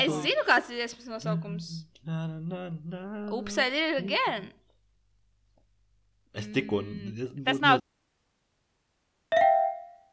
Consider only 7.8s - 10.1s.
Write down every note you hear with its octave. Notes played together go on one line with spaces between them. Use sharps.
E5 F5 G5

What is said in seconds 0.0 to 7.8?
Es zinu, kāds ir dziesmas nosaukums. Ups, I did it again. Es tikko. Mm, Tas nav